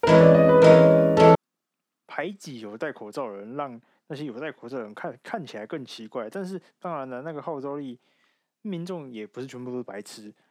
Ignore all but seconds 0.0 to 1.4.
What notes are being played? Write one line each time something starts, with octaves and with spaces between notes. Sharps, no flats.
A#4
E3 G#3 C#4 B4
D5
D#5
B4
E3 G#3 C#4 A#4
E3 G#3 C#4 A4